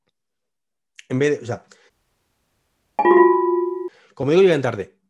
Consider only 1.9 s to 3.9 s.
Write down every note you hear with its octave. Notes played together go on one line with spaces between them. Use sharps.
G#5
F4
F#4
F4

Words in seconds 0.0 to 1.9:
En vez de, o sea,